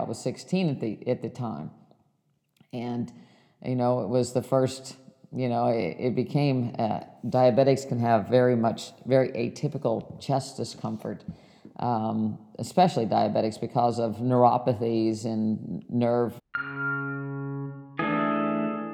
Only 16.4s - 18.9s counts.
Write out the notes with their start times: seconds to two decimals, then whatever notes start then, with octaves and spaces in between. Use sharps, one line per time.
16.55 C#3 F6
17.99 E3 A3 D4 G#4 A4